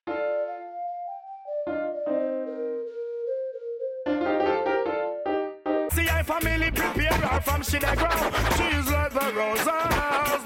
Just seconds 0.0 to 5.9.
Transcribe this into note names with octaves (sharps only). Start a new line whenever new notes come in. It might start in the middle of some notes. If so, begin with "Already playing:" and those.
F4 A4 D5
F5
F5
G5
G5
D5
D4 F4 D#5
D5
C4 D#4
C5
A#4
A#4
C5
A#4
C5
D4 F4 C5
F4
D#4 G4
G4
F4 A4 C5
G4 A#4
F4 A4 D5
D#4 G4
D#4 G4 C5
A#4